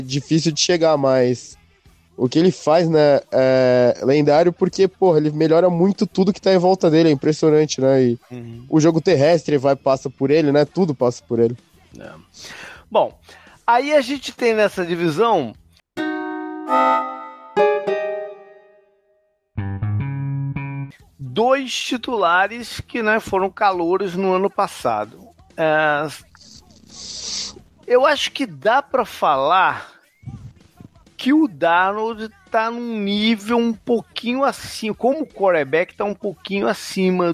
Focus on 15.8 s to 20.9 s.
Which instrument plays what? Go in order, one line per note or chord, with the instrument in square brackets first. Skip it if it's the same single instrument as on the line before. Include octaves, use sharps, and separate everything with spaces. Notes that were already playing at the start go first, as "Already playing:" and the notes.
[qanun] D#4 F#4
[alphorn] C4 [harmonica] E5 F#5 D#6 [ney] A5
[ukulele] G#4 D5
G4 D#5
[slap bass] G2
G#2
C#3
C#3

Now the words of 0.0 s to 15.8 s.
difícil de chegar, mas o que ele faz, né, é lendário porque, porra, ele melhora muito tudo que tá em volta dele, é impressionante, né? E uhum. o jogo terrestre vai passa por ele, né? Tudo passa por ele. É. Bom, aí a gente tem nessa divisão